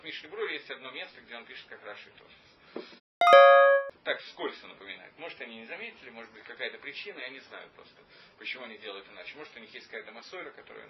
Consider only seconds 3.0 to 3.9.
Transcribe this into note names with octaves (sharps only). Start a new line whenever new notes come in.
F5
D#6
C#5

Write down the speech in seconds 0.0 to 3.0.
Мишнабруре есть одно место, где он пишет как Раши Тосу.